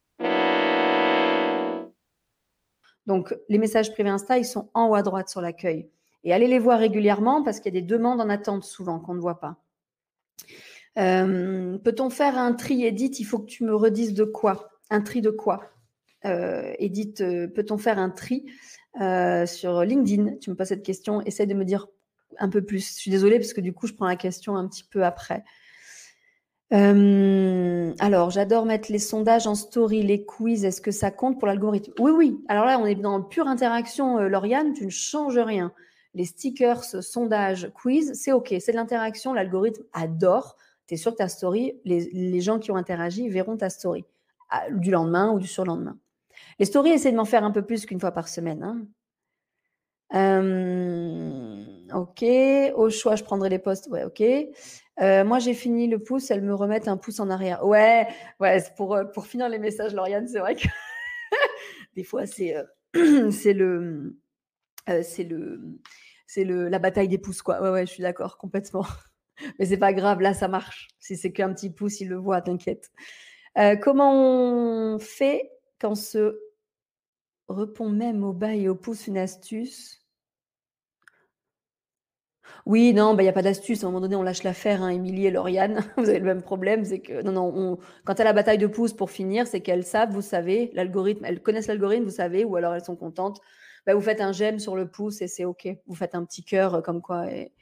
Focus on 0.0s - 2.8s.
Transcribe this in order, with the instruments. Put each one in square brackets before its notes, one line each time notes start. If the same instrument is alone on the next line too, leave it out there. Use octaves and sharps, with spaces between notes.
[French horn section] F#3 A#3 B3 D4 E4